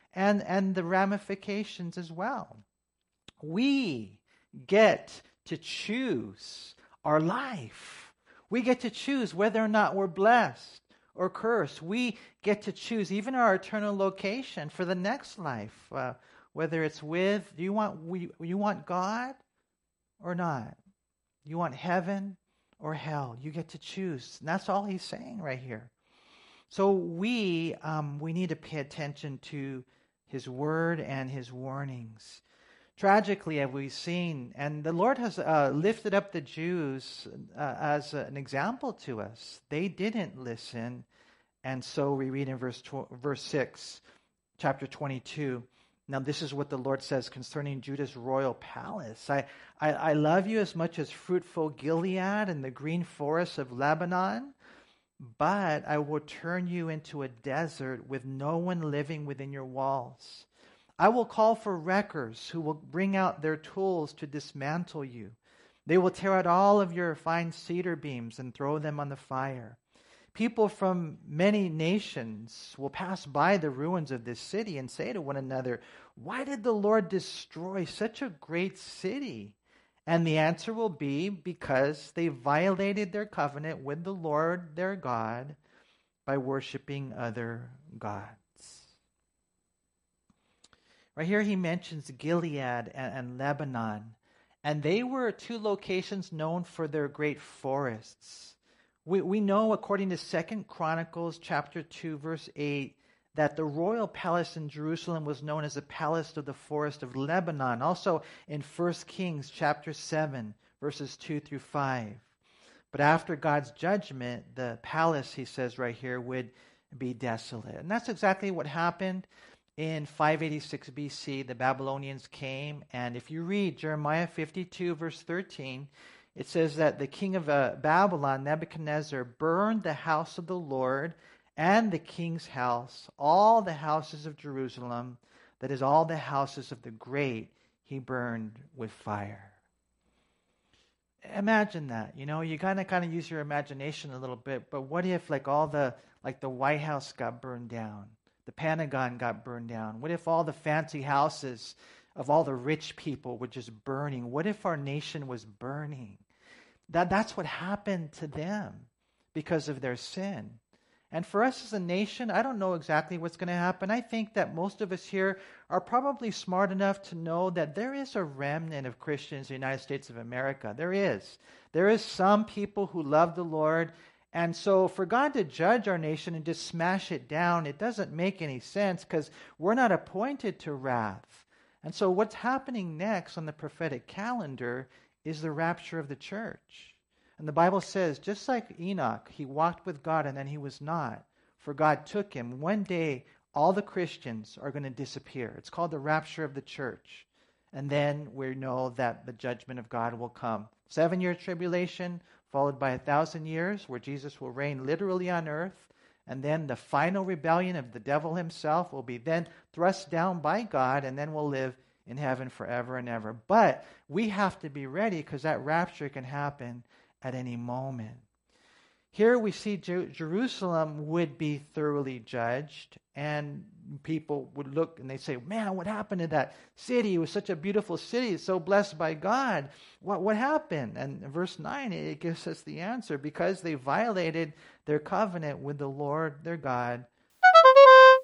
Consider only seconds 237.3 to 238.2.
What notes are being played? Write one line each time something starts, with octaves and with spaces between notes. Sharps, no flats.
F#5
E5
C5
C#5
C5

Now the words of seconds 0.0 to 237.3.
and, and the ramifications as well. We get to choose our life. We get to choose whether or not we're blessed or cursed. We get to choose even our eternal location for the next life, uh, whether it's with, do you want, we, you want God or not? You want heaven or hell? You get to choose. And that's all he's saying right here. So we, um, we need to pay attention to his word and his warnings. Tragically, have we seen, and the Lord has uh, lifted up the Jews uh, as an example to us. They didn't listen, and so we read in verse tw- verse six, chapter twenty-two. Now, this is what the Lord says concerning Judah's royal palace. I, I, I love you as much as fruitful Gilead and the green forests of Lebanon. But I will turn you into a desert with no one living within your walls. I will call for wreckers who will bring out their tools to dismantle you. They will tear out all of your fine cedar beams and throw them on the fire. People from many nations will pass by the ruins of this city and say to one another, Why did the Lord destroy such a great city? And the answer will be because they violated their covenant with the Lord their God by worshiping other gods. Right here, he mentions Gilead and, and Lebanon. And they were two locations known for their great forests. We, we know, according to Second Chronicles chapter 2, verse 8, that the royal palace in Jerusalem was known as the palace of the forest of Lebanon. Also in 1 Kings chapter 7, verses 2 through 5. But after God's judgment, the palace, he says right here, would be desolate. And that's exactly what happened in 586 BC. The Babylonians came, and if you read Jeremiah 52, verse 13, it says that the king of uh, Babylon, Nebuchadnezzar, burned the house of the Lord and the king's house, all the houses of Jerusalem, that is, all the houses of the great, he burned with fire. Imagine that, you know, you kind of kind of use your imagination a little bit, but what if like all the like the White House got burned down, the Pentagon got burned down? What if all the fancy houses of all the rich people were just burning? What if our nation was burning? That that's what happened to them because of their sin. And for us as a nation, I don't know exactly what's going to happen. I think that most of us here are probably smart enough to know that there is a remnant of Christians in the United States of America. There is. There is some people who love the Lord. And so for God to judge our nation and just smash it down, it doesn't make any sense because we're not appointed to wrath. And so what's happening next on the prophetic calendar is the rapture of the church. And the Bible says, just like Enoch, he walked with God and then he was not, for God took him. One day, all the Christians are going to disappear. It's called the rapture of the church. And then we know that the judgment of God will come. Seven year tribulation, followed by a thousand years, where Jesus will reign literally on earth. And then the final rebellion of the devil himself will be then thrust down by God, and then we'll live in heaven forever and ever. But we have to be ready because that rapture can happen at any moment. Here we see Jer- Jerusalem would be thoroughly judged, and people would look and they say, Man, what happened to that city? It was such a beautiful city, so blessed by God. What, what happened? And verse 9, it gives us the answer because they violated their covenant with the Lord their God